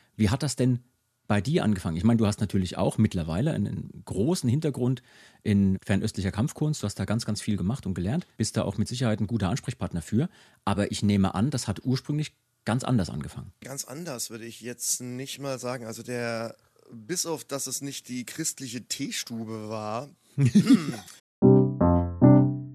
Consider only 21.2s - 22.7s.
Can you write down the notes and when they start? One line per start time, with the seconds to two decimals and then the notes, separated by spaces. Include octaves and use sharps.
21.42 C3 G3 D4
21.81 F2
22.21 C3 G3 D4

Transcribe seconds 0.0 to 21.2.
wie hat das denn bei dir angefangen? Ich meine, du hast natürlich auch mittlerweile einen großen Hintergrund in fernöstlicher Kampfkunst. Du hast da ganz, ganz viel gemacht und gelernt. Bist da auch mit Sicherheit ein guter Ansprechpartner für. Aber ich nehme an, das hat ursprünglich ganz anders angefangen. Ganz anders würde ich jetzt nicht mal sagen. Also der, bis auf, dass es nicht die christliche Teestube war, hm,